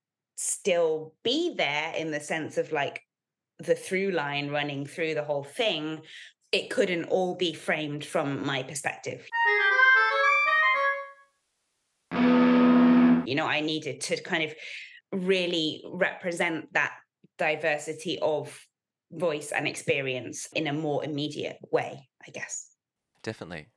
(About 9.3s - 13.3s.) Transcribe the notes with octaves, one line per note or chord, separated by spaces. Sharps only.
A#5
G#4
G4
C5
A4
C#5
D6
D#5
C6
C#5
F2 B3